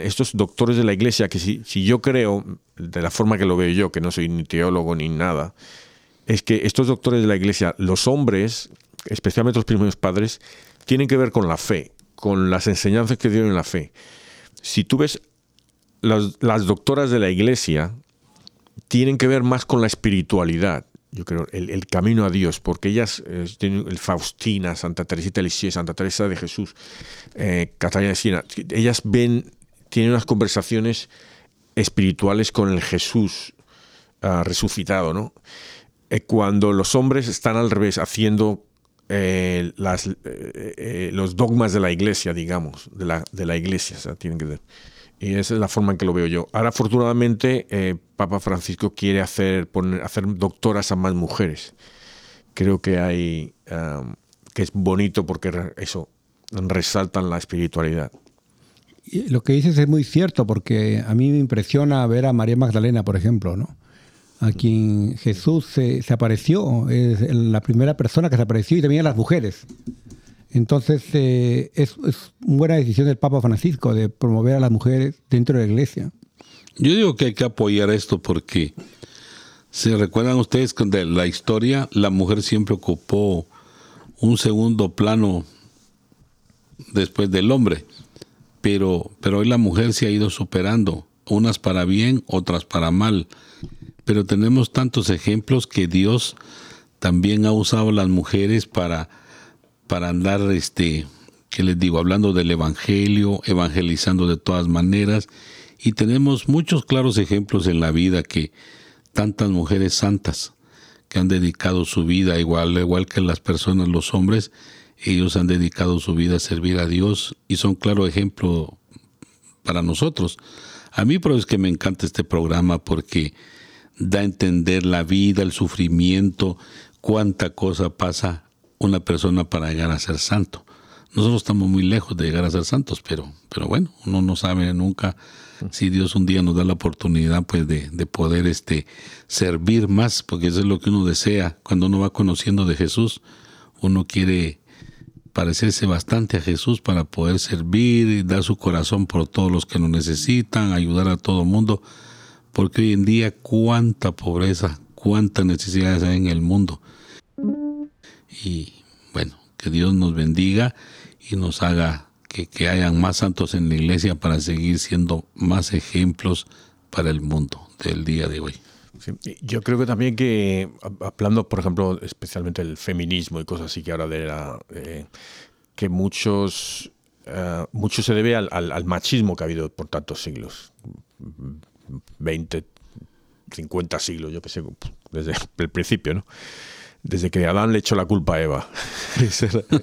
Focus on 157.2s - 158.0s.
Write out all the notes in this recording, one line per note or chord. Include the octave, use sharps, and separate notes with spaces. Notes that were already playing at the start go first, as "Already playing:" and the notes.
C#4
G#3
C#4
D4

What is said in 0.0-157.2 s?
Estos doctores de la iglesia, que si, si, yo creo, de la forma que lo veo yo, que no soy ni teólogo ni nada, es que estos doctores de la iglesia, los hombres, especialmente los primeros padres, tienen que ver con la fe, con las enseñanzas que dieron en la fe. Si tú ves las, doctoras de la iglesia, tienen que ver más con la espiritualidad yo creo, el, camino a Dios, porque ellas, eh, tienen el Faustina, Santa Teresita de Lisieux, Santa Teresa de Jesús, eh, Catalina de Siena, ellas ven, tienen unas conversaciones espirituales con el Jesús ah, resucitado, ¿no? Eh, cuando los hombres están al revés, haciendo las, los dogmas de la iglesia, digamos, de la, de la iglesia, tienen que ver. Y esa es la forma en que lo veo yo. Ahora, afortunadamente, eh, Papa Francisco quiere hacer, poner, hacer doctoras a más mujeres. Creo que hay que es bonito porque eso resaltan la espiritualidad. lo que dices es muy cierto, porque a mí me impresiona ver a María Magdalena, por ejemplo, ¿no? A quien Jesús se, se apareció, es la primera persona que se apareció, y también a las mujeres. Entonces, eh, es, es, una buena decisión del Papa Francisco de promover a las mujeres dentro de la iglesia. Yo digo que hay que apoyar esto porque, ¿se recuerdan ustedes que de la historia la mujer siempre ocupó un segundo plano después del hombre? Pero, pero hoy la mujer se ha ido superando, unas para bien, otras para mal. Pero tenemos tantos ejemplos que Dios también ha usado a las mujeres para para andar, este, que les digo, hablando del Evangelio, evangelizando de todas maneras. Y tenemos muchos claros ejemplos en la vida que tantas mujeres santas que han dedicado su vida, igual, igual que las personas, los hombres, ellos han dedicado su vida a servir a Dios y son claro ejemplo para nosotros. A mí por eso es que me encanta este programa porque da a entender la vida, el sufrimiento, cuánta cosa pasa una persona para llegar a ser santo. Nosotros estamos muy lejos de llegar a ser santos, pero, pero bueno, uno no sabe nunca si Dios un día nos da la oportunidad pues de, de, poder este, servir más, porque eso es lo que uno desea. Cuando uno va conociendo de Jesús, uno quiere parecerse bastante a Jesús para poder servir dar su corazón por todos los que lo necesitan, ayudar a todo mundo, porque hoy en día cuánta pobreza, cuántas necesidades hay en el mundo.